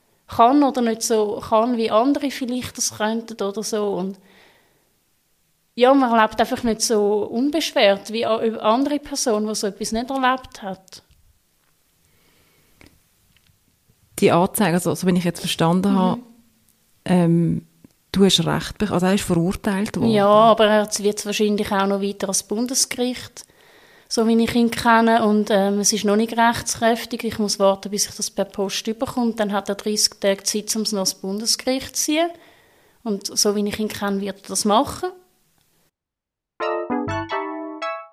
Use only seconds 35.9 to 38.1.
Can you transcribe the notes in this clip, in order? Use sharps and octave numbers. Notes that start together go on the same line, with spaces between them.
F4 A4 D5 D#5 A#5 E6
B3 D4 G#4
G1 E4 A5 C#6 F#6
D#4 G4 E5 A5 B5 C#6
E5 G#5 C#6 E6